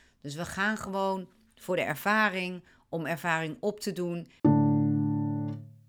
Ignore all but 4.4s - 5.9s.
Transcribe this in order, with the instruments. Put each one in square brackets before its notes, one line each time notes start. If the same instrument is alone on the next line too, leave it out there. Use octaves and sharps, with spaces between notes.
[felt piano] A2 D3 D4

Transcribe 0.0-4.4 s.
Dus we gaan gewoon voor de ervaring, om ervaring op te doen.